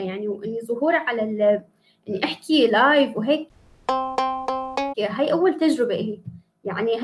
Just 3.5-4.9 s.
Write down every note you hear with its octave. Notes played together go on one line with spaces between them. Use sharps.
C4
C4
C4
C#4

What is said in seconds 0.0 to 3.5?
يعني وإني ظهور على إني أحكي live وهيك.